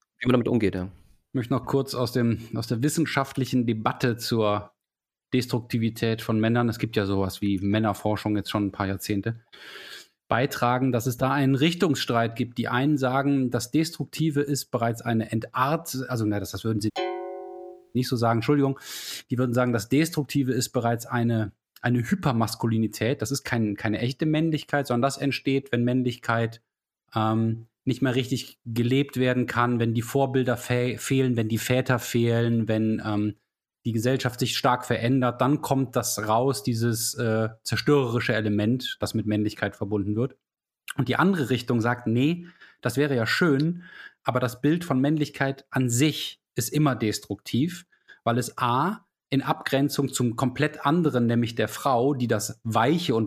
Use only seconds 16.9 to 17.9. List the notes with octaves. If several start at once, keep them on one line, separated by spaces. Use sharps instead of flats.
F4 G4 C#5 F#5 G5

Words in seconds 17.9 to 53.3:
nicht so sagen, Entschuldigung, die würden sagen, das Destruktive ist bereits eine, eine Hypermaskulinität. Das ist kein, keine echte Männlichkeit, sondern das entsteht, wenn Männlichkeit ähm, nicht mehr richtig gelebt werden kann, wenn die Vorbilder fe fehlen, wenn die Väter fehlen, wenn ähm, die Gesellschaft sich stark verändert, dann kommt das raus, dieses äh, zerstörerische Element, das mit Männlichkeit verbunden wird. Und die andere Richtung sagt, nee, das wäre ja schön, aber das Bild von Männlichkeit an sich ist immer destruktiv, weil es A in Abgrenzung zum komplett anderen, nämlich der Frau, die das Weiche und